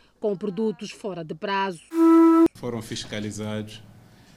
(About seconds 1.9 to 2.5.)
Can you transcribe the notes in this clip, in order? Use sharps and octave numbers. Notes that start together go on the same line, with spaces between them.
E4